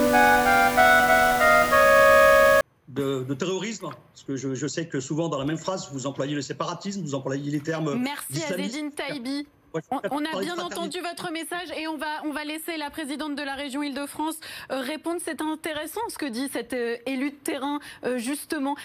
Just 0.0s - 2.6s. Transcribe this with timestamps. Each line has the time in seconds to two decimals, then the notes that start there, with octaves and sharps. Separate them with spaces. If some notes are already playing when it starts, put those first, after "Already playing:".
Already playing: B3 D4
0.13 F#5 G#5
0.45 F5 G5
0.77 E5 F#5
1.08 E5 F#5
1.40 D#5 F5
1.72 C#5 D#5